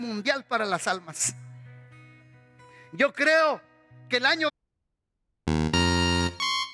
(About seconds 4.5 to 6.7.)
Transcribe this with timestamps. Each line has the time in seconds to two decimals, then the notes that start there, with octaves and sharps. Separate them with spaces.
5.47 D#2
5.73 F2 A#5 F6
6.40 C6 C#6